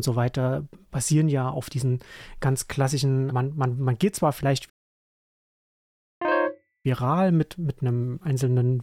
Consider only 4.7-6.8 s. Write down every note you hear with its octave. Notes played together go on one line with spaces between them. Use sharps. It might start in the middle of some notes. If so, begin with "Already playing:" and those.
D#4 F4 C5 C#5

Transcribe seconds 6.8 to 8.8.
viral mit, mit einem einzelnen